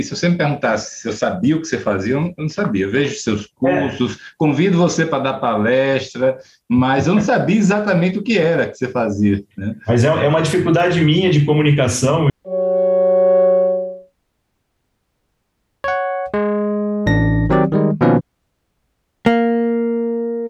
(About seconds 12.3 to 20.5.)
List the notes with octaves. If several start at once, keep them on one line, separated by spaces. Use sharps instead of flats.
F#3 F#4 G4 C#5
C#5 F#5
G#3
A1 D4 A#6
D#3 F#3 C4 G4 D5
D#3 G3 G#3
B2 D#3 F3 A#3 C#4 B4
A#3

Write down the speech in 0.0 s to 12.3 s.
se você me perguntasse se eu sabia o que você fazia, eu não, sabia. Eu vejo seus cursos, é. convido você para dar palestra, mas eu não sabia exatamente o que era que você fazia. Né? Mas é, é uma dificuldade minha de comunicação,